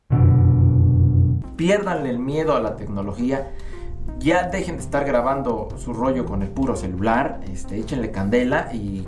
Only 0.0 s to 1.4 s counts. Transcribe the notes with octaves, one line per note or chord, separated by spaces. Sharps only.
F1 F#2 B2 D3